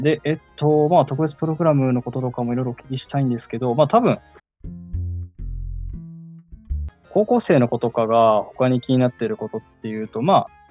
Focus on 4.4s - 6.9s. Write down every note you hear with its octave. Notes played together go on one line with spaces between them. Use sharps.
F2 F3
F2
F1 C4
E3
A3
D2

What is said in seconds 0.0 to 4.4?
で、えっと、まあ、特別プログラムのこととかもいろいろお聞きしたいんですけど、まあ、多分、